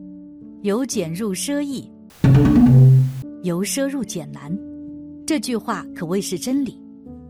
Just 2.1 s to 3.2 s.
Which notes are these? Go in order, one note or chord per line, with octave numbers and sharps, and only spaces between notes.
C#3
D3
D4
B3
C3